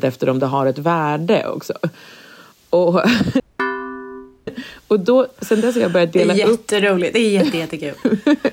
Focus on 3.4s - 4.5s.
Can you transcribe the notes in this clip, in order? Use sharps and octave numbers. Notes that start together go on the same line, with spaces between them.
C4 G4 B5 D6 F#6 A6